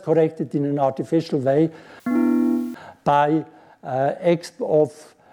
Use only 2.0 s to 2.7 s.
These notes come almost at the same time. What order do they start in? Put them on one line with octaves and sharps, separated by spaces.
B3 D4 E4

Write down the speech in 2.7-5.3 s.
by uh, x of